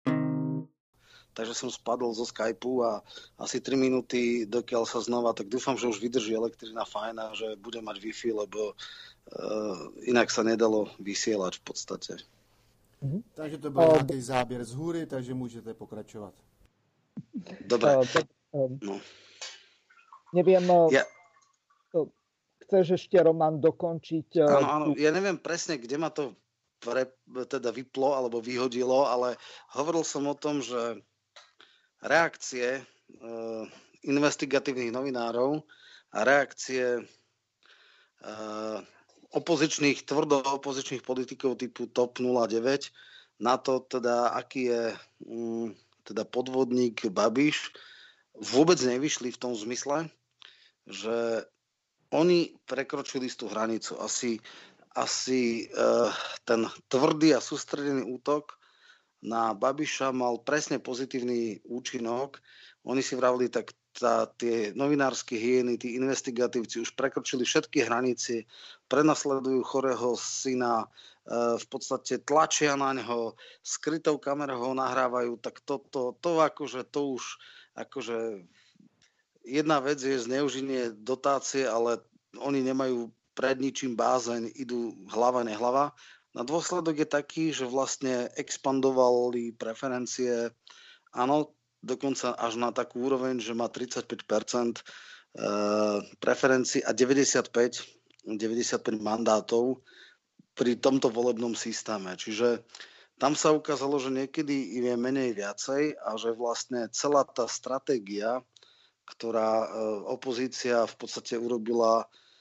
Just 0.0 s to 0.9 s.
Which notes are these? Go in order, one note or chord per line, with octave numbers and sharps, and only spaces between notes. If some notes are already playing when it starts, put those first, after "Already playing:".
C3 D#3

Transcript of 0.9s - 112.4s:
takže som spadol zo Skypeu a asi 3 minúty, dokiaľ sa znova, tak dúfam, že už vydrží elektrina fajn a že bude mať Wi-Fi, lebo uh, inak sa nedalo vysielať v podstate. Mhm. Takže to byl nějaký záběr z hůry, takže můžete pokračovat. Dobre. No. Neviem, ja... chceš ešte, Roman, dokončiť? Áno, áno, ja neviem presne, kde ma to pre, teda vyplo alebo vyhodilo, ale hovoril som o tom, že reakcie uh, investigatívnych novinárov a reakcie uh, opozičných, tvrdo opozičných politikov typu TOP 09 na to, teda, aký je um, teda podvodník Babiš, vôbec nevyšli v tom zmysle, že oni prekročili tú hranicu. Asi, asi uh, ten tvrdý a sústredený útok na Babiša mal presne pozitívny účinok. Oni si vravili, tak tá, tie novinárske hyeny, tí investigatívci už prekročili všetky hranice, prenasledujú chorého syna, e, v podstate tlačia na neho, skrytou kamerou ho nahrávajú, tak toto, to, to akože, to už akože jedna vec je zneužitie dotácie, ale oni nemajú pred ničím bázeň, idú hlava nehlava. Na dôsledok je taký, že vlastne expandovali preferencie, áno, dokonca až na takú úroveň, že má 35% eh, preferencií a 95, 95 mandátov pri tomto volebnom systéme. Čiže tam sa ukázalo, že niekedy je menej viacej a že vlastne celá tá stratégia ktorá e, opozícia v podstate urobila e,